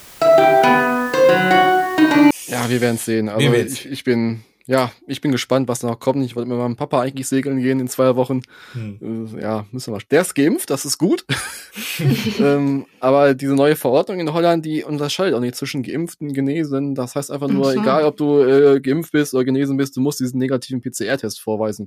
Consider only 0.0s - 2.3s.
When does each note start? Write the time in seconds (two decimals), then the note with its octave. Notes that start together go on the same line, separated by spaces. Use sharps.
0.21 E5
0.38 G4
0.63 B3
1.14 C5
1.29 F#3
1.51 F#4
1.98 D#4
2.11 D4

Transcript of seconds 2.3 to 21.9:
Ja, wir werden sehen. Also ich, ich bin, ja, ich bin gespannt, was da noch kommt. Ich wollte mit meinem Papa eigentlich segeln gehen in zwei Wochen. Hm. Äh, ja, müssen wir. Der ist geimpft, das ist gut. ähm, aber diese neue Verordnung in Holland, die unterscheidet auch nicht zwischen Geimpften und Genesen. Das heißt einfach nur, so. egal ob du äh, geimpft bist oder genesen bist, du musst diesen negativen PCR-Test vorweisen